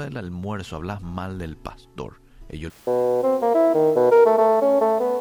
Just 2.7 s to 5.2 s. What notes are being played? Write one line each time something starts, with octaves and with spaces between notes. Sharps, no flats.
B2
C4
A#3
E4
D#3
B2
A#4
A3
A3
C#4
A3
B3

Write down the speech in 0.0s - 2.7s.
del almuerzo hablas mal del pastor. Ellos